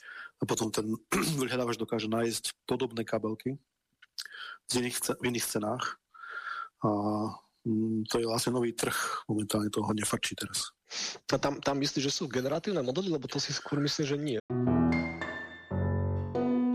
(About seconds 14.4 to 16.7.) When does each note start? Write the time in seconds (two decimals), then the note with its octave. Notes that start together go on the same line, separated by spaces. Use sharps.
14.50 B2
14.67 E2
14.92 C7
15.21 A6
15.71 F#1
16.35 B3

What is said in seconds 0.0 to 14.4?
a potom ten vyhľadávač dokáže nájsť podobné kabelky v iných, v iných cenách a to je vlastne nový trh, momentálne to hodne frčí teraz. A tam, tam myslíš, že sú generatívne modely, lebo to si skôr myslíš, že nie,